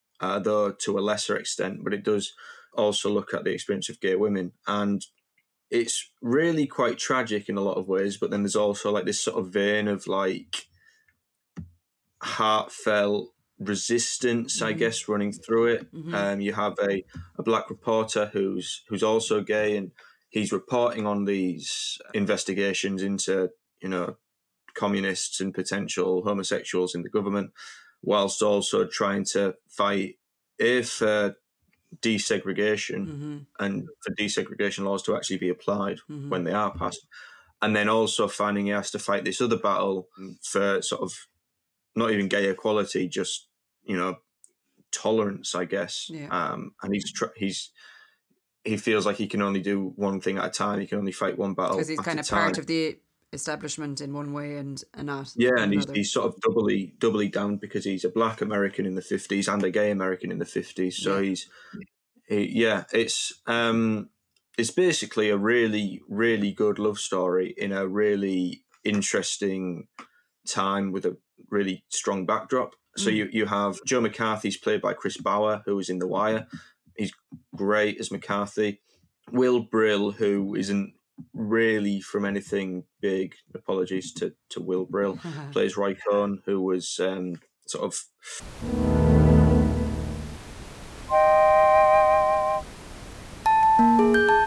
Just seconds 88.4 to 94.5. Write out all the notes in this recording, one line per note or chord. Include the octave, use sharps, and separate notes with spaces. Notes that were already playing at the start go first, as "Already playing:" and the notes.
A#1 D#2 D#3 A3 B3
D#5 G5 C6
A5
A5
A#3
G#4
G6
A5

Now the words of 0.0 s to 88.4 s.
uh, though to a lesser extent but it does also look at the experience of gay women and it's really quite tragic in a lot of ways, but then there's also like this sort of vein of like heartfelt resistance, I guess, running through it. Um, you have a, a black reporter who's who's also gay, and he's reporting on these investigations into you know communists and potential homosexuals in the government, whilst also trying to fight if uh, desegregation and for desegregation laws to actually be applied when they are passed. And then also finding he has to fight this other battle for sort of not even gay equality, just you know tolerance, I guess. Yeah. Um, and he's tr- he's he feels like he can only do one thing at a time. He can only fight one battle Because he's kind of part of the establishment in one way and, and not. Yeah, and he's, he's sort of doubly doubly down because he's a black American in the fifties and a gay American in the fifties. So Yeah. he's he, yeah, it's um it's basically a really really good love story in a really interesting time with a really strong backdrop. So Mm. you you have Joe McCarthy's played by Chris Bauer, who was in The Wire. He's great as McCarthy. Will Brill, who isn't really from anything big. Apologies to, to Will Brill. Plays Roy Cohn, who was um, sort of